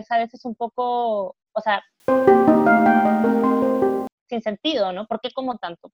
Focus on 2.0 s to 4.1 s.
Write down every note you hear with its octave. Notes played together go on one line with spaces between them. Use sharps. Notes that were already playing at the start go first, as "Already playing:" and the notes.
C4 C5
A#3 G4
A#3 D#4
A3 F5
A#3 G5
A3 D#5
C4 A#4
C4 C6
C5
G4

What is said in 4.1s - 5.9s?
sin sentido, ¿no? ¿Por qué como tanto?